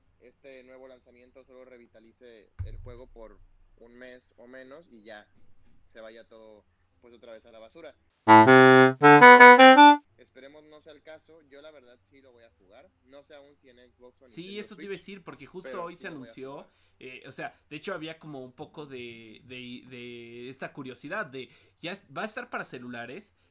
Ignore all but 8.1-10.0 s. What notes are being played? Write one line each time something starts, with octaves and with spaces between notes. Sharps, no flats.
A2
C3
D3
B3
B3
C4
D4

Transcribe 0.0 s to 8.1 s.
este nuevo lanzamiento solo revitalice el juego por un mes o menos y ya se vaya todo pues otra vez a la basura.